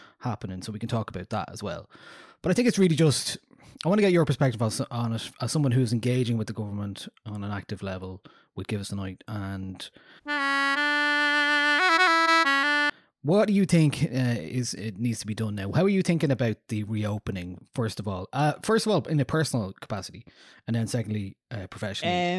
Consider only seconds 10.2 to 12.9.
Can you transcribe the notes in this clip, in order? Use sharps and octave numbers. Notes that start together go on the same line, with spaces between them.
D4
C#4
D4
F#4
E4
F#4
E4
E4
C#4
D4